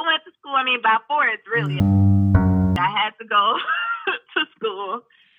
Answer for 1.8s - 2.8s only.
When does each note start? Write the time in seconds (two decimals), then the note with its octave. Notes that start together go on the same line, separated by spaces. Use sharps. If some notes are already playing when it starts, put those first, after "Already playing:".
Already playing: G2
2.35 F#2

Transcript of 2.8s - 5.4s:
mm-hmm. I had to go to school.